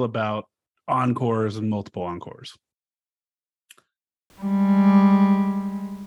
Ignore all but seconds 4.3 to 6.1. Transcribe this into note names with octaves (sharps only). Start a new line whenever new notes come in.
G3 G#3